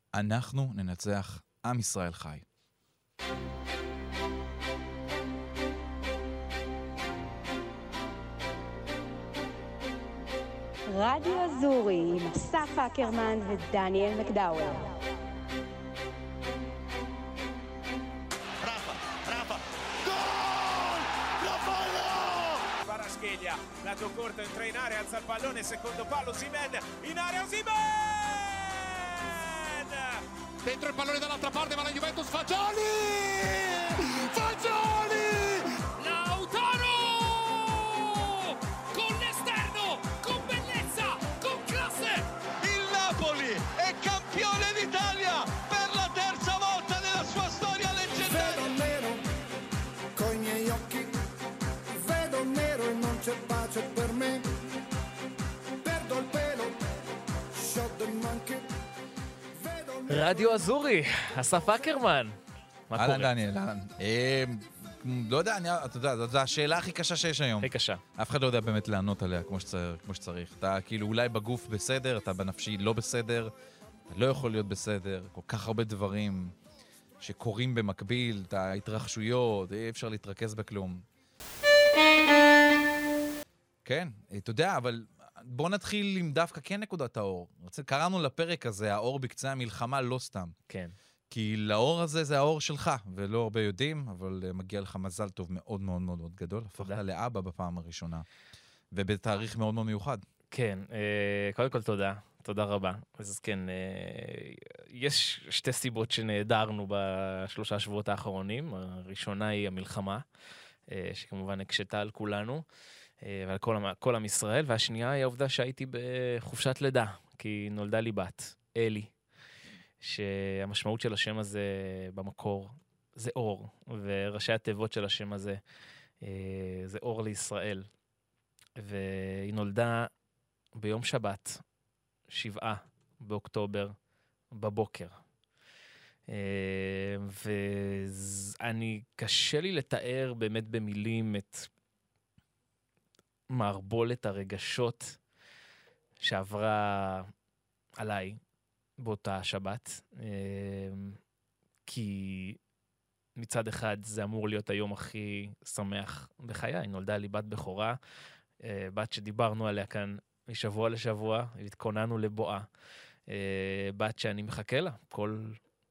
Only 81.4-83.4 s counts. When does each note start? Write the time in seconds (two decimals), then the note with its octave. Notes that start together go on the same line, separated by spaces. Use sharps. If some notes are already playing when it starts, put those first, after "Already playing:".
81.64 D5
81.95 D#4
82.27 D4